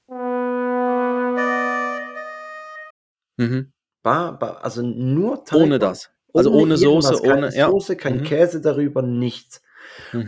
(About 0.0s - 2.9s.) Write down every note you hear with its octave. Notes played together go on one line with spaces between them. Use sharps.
B3
A#3
D5 D#5
D#5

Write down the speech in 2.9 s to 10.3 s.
Mhm. Bar, bar, also nur Teig. Ohne das. Also ohne, ohne Soße, ohne ja. Soße, kein mhm. Käse darüber, nichts. Mhm.